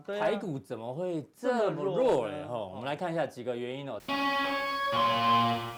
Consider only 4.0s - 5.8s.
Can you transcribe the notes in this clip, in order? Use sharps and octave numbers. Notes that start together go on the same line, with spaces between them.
C#4
C#5
A#2 C6